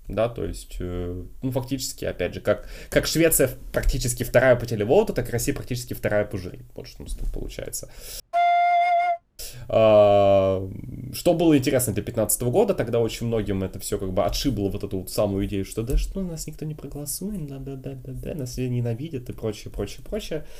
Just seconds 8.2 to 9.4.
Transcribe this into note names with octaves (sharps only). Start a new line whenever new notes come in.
F5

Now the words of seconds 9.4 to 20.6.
А, что было интересно для 2015 года, тогда очень многим это все как бы отшибло вот эту вот самую идею, что да что, нас никто не проголосует, да, да, да, да, да, нас все ненавидят и прочее, прочее, прочее,